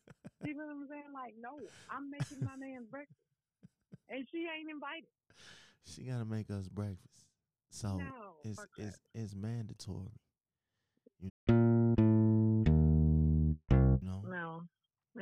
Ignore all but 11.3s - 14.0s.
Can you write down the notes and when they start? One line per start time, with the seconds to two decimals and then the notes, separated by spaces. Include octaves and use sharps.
11.49 A#2
11.98 A2
12.66 D#2
13.71 C2